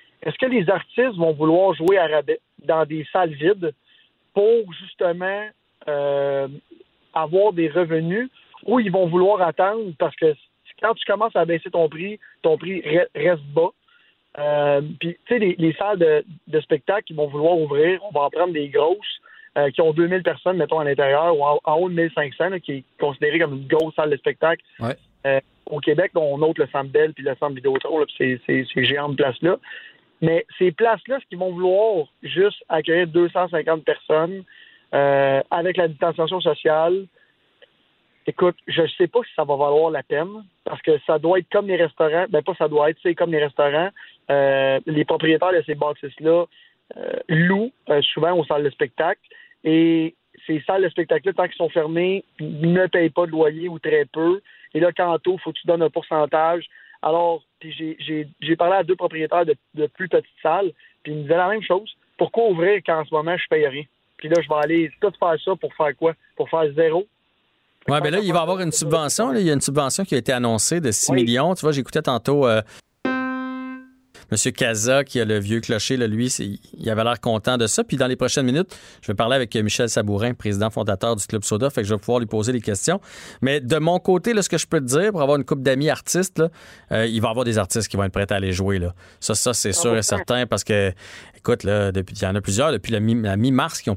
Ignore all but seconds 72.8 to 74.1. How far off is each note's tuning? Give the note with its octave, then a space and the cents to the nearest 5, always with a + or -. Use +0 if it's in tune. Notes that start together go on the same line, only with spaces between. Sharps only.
C4 -20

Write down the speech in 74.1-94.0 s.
M. Casa, qui a le vieux clocher. Là, lui, il avait l'air content de ça. Puis dans les prochaines minutes, je vais parler avec euh, Michel Sabourin, président fondateur du Club Soda. Fait que je vais pouvoir lui poser des questions. Mais de mon côté, là, ce que je peux te dire, pour avoir une couple d'amis artistes, là, euh, il va y avoir des artistes qui vont être prêts à aller jouer. Là. Ça, ça c'est sûr et certain parce que, écoute, là, depuis, il y en a plusieurs depuis la mi- la mi-mars qui n'ont